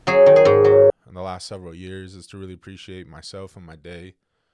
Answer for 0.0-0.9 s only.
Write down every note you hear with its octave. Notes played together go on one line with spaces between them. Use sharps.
F#3 G#4
D#3
G#4
G#2
F#3